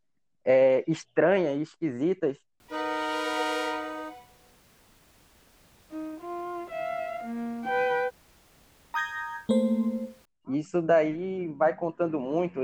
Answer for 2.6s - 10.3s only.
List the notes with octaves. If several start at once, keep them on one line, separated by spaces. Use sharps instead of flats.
D#4 A#4 B4 F#5
D#4
F4
E5 F5
A#3
B4 G5
A#5 D#6 G6 G#6 A#6
A3 A#3 C5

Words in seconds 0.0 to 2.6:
é, estranhas e esquisitas